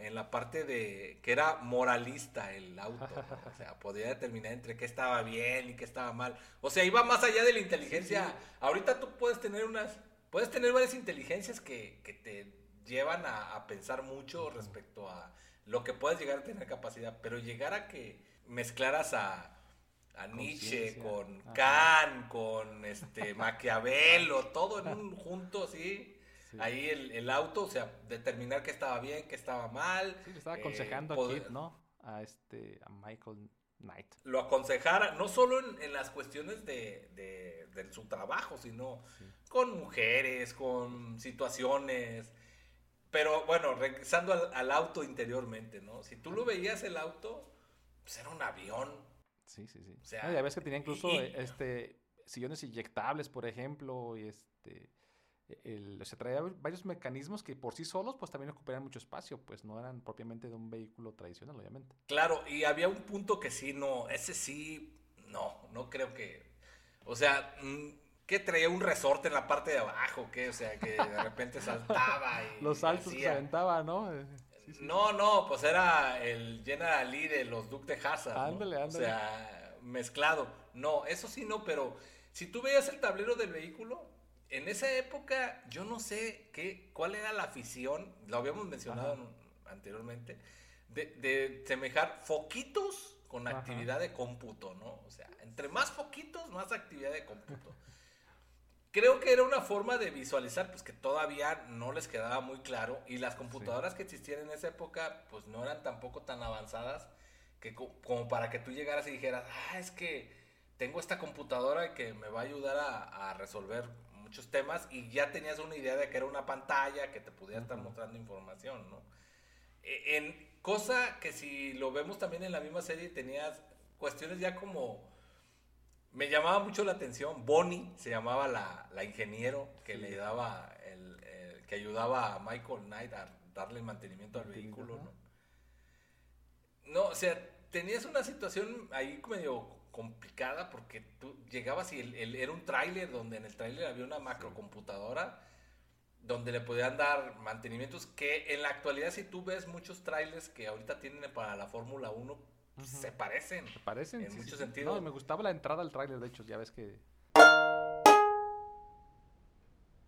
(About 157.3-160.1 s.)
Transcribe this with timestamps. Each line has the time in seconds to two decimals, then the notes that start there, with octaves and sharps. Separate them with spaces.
157.36 D#3 F5
158.06 G#4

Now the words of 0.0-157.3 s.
En la parte de que era moralista el auto, o sea, podía determinar entre qué estaba bien y qué estaba mal. O sea, iba más allá de la inteligencia. Ahorita tú puedes tener unas puedes tener varias inteligencias que, te llevan a, pensar mucho respecto a lo que puedes llegar a tener capacidad, pero llegar a que mezclaras a, a Nietzsche con Kant, con este Maquiavelo, todo en un junto así. Ahí el, auto, o sea, determinar qué estaba bien, qué estaba mal. Sí, le estaba aconsejando a Kit, ¿no? A este, a Michael lo aconsejara, no solo en, las cuestiones de, su trabajo, sino con mujeres, con situaciones. Pero bueno, regresando al, auto interiormente, ¿no? Si tú lo veías el auto, pues era un avión. Sí, sí, sí. O sea, No, ya ves que tenía incluso y- este sillones inyectables, por ejemplo, y este el, o sea, traía varios mecanismos que por sí solos pues también ocuparían mucho espacio, pues no eran propiamente de un vehículo tradicional, obviamente. Claro, y había un punto que sí, no, ese sí, no, no creo que, o sea, mm, que traía un resorte en la parte de abajo, que, o sea, que de repente saltaba y Los saltos que se hacía- aventaban, ¿no? Eh, sí, sí. No, no, pues era el General Lee de los Duke de Hazard. ¿no? Ándale, ándale. O sea, mezclado. No, eso sí no, pero si tú veías el tablero del vehículo, en esa época yo no sé qué, cuál era la afición, lo habíamos mencionado Ajá. anteriormente, de, de semejar foquitos con Ajá. actividad de cómputo, ¿no? O sea, entre más foquitos, más actividad de cómputo. Creo que era una forma de visualizar, pues que todavía no les quedaba muy claro. Y las computadoras que existían en esa época, pues no eran tampoco tan avanzadas que co- como para que tú llegaras y dijeras, ah, es que tengo esta computadora que me va a ayudar a, a resolver muchos temas. Y ya tenías una idea de que era una pantalla que te pudiera estar mostrando información, ¿no? E- En cosa que si lo vemos también en la misma serie, tenías cuestiones ya como me llamaba mucho la atención. Bonnie se llamaba la, la ingeniero que Sí. le daba el, el- que ayudaba a Michael Knight a darle el mantenimiento al vehículo. ¿no? No, o sea, tenías una situación ahí medio complicada porque tú llegabas y el- el- era un tráiler donde en el tráiler había una macrocomputadora donde le podían dar mantenimientos que en la actualidad si tú ves muchos trailers que ahorita tienen para la Fórmula 1 pues, se parecen. ¿Te parecen? En Sí, muchos sí, sentidos. No, me gustaba la entrada al tráiler, de hecho, ya ves que